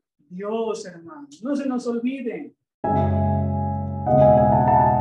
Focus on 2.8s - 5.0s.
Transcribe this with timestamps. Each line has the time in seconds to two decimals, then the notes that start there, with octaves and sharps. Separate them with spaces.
2.84 F#1 F#2 C#3 G#3 E5 G#5
4.06 E1 E2 C#3 G#3 C4 D#5 F#5
4.21 E5 G#5
4.37 E5 G#5
4.52 F#5 A5
4.67 F#5 A5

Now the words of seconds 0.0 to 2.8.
Dios, hermanos. No se nos olvide.